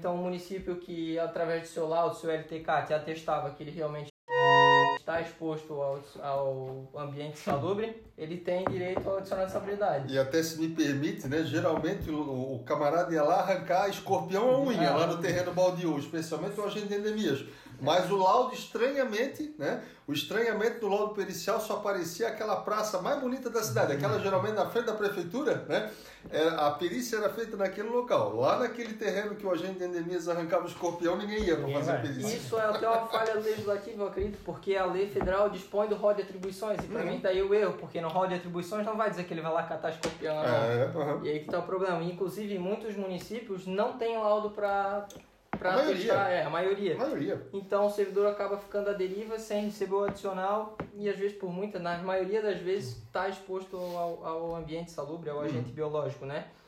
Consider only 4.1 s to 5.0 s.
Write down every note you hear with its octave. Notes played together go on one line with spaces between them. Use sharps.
C#3 B4 A#5